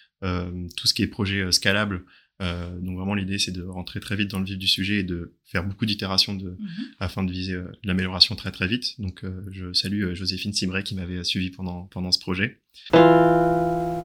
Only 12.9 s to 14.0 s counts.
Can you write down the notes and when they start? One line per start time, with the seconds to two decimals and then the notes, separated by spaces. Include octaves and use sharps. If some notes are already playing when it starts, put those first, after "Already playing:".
12.93 E3 F4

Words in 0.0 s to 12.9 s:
euh, tout ce qui est projet euh, scalable. Euh, donc vraiment l'idée c'est de rentrer très vite dans le vif du sujet et de faire beaucoup d'itérations de, Mhm. afin de viser euh, l'amélioration très très vite. Donc euh, je salue Joséphine Cibret qui m'avait suivi pendant, pendant ce projet.